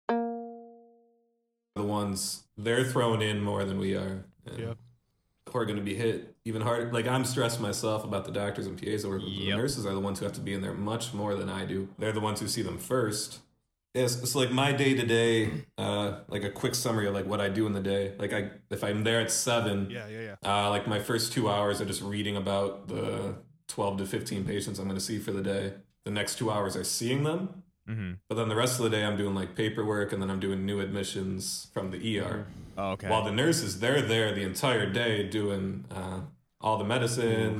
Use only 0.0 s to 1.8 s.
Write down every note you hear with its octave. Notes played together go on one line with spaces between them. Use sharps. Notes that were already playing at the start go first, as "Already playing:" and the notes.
A#3